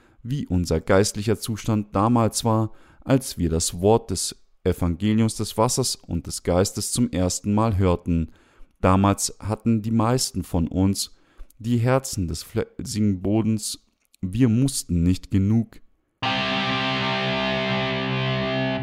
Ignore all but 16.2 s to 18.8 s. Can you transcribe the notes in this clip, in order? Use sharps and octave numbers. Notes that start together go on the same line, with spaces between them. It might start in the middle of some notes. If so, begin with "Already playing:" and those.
C3 G3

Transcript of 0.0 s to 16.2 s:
wie unser geistlicher Zustand damals war, als wir das Wort des Evangeliums des Wassers und des Geistes zum ersten Mal hörten. Damals hatten die meisten von uns die Herzen des felsigen Bodens, wir mussten nicht genug,